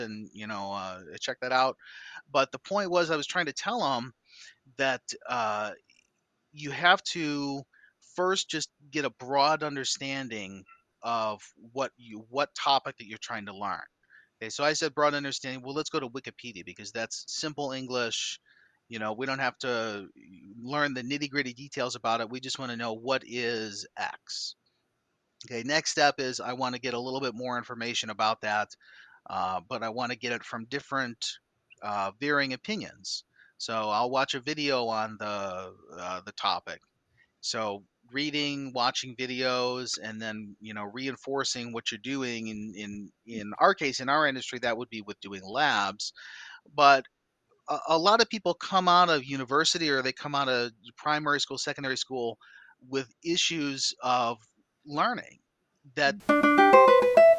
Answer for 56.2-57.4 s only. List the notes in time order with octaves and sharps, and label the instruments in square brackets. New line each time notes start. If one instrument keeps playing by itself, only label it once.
[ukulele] D4
D4
G4
C5
B4
B4
E5